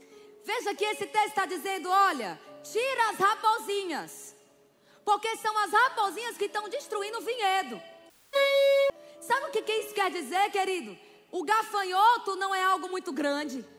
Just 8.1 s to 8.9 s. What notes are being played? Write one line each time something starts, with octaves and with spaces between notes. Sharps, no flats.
C#5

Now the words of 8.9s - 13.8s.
Sabe o que isso quer dizer, querido? O gafanhoto não é algo muito grande